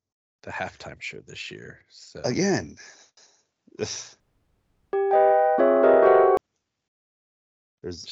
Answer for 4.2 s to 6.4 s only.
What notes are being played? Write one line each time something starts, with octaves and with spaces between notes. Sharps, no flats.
G4
B4 D#5 G5
C4 F4 G#4 C#5 E5
G4 A#4 B4 D#5 E5
F#4 G4 A4 C5 F#5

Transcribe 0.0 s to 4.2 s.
the halftime show this year. So Again,